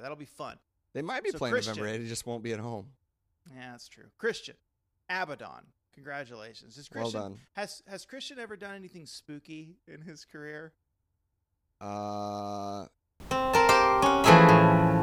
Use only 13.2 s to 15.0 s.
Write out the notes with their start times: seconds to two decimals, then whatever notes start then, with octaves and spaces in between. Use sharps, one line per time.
13.31 C4
13.53 C4 A#4 A5
13.69 G4 C5 F5 G5
14.02 C#4 F#5
14.24 E3 F3 A3 G#4 E5 B5
14.49 A2